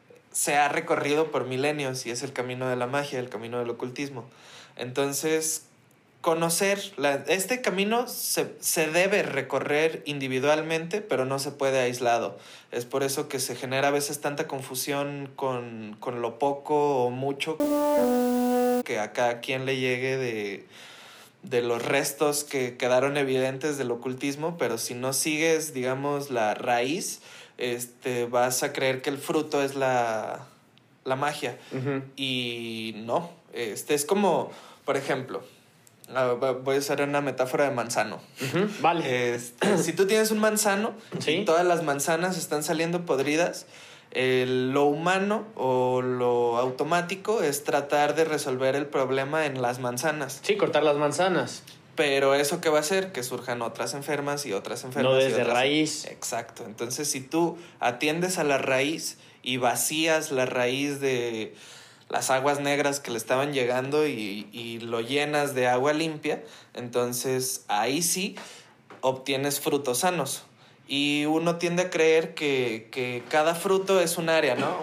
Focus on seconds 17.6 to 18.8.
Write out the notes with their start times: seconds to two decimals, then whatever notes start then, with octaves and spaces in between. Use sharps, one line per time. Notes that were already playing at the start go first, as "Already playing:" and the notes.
Already playing: D4
17.97 B3